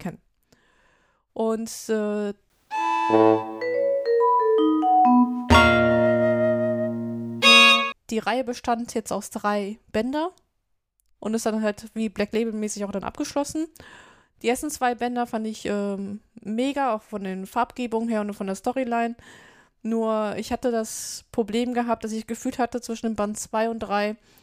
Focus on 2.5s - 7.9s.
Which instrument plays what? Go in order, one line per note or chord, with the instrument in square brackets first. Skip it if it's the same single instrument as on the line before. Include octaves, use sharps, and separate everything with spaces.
[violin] E4 A5
[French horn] A2
[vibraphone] B4
C#5
A#4
B5
A4
D#4
F#5
B3
[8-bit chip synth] E2 A#5 C#6 [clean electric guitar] A#2 F5 [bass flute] D#5
[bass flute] A#3 [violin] C#5 D#6